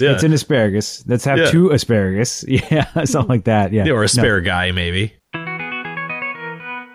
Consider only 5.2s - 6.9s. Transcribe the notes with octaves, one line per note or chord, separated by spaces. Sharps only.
E3 E4
F#4
B3 G#4
F#4
E3 G#4
C#5
B3 D#5
C#5
E3 A#4
B3 B4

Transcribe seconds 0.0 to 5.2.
Yeah. it's an asparagus. Let's have Yeah. two asparagus. Yeah, something like that. Yeah, Yeah, or No. asparagus, maybe.